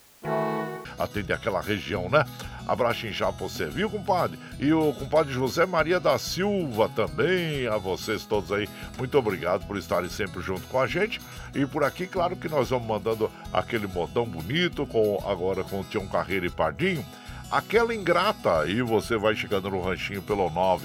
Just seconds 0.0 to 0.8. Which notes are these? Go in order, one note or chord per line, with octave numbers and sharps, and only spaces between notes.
D#3 E3 A3 F#4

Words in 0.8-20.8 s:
atende aquela região, né? Abraço em já pra você, viu, compadre? E o compadre José Maria da Silva também, a vocês todos aí, muito obrigado por estarem sempre junto com a gente. E por aqui, claro que nós vamos mandando aquele modão bonito, com agora com o Tião Carreira e Pardinho. Aquela ingrata, e você vai chegando no ranchinho pelo